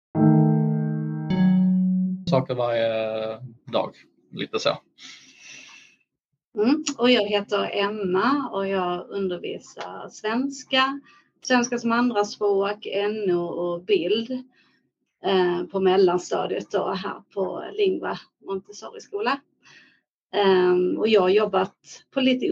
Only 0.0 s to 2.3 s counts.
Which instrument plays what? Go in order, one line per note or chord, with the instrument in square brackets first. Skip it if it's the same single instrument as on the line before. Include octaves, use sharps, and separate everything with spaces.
[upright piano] D#3 A3
[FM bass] F#3